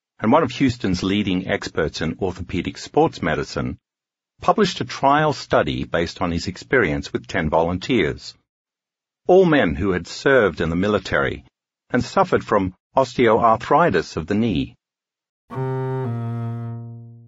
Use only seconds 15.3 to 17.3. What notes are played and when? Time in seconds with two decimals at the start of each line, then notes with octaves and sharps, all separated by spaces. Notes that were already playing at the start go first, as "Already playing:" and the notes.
15.51 C3
16.04 A#2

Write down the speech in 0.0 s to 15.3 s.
and one of Houston's leading experts in orthopedic sports medicine, published a trial study based on his experience with 10 volunteers. All men who had served in the military and suffered from osteoarthritis of the knee.